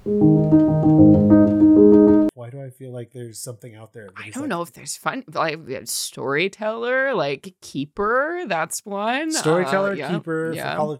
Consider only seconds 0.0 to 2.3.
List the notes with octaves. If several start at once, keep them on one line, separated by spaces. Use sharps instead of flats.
G#3
D#3
D#4
D#4
D#3
D#3
G#2
G#2
D#4
D#4
D#4
G#3
D#4
D#4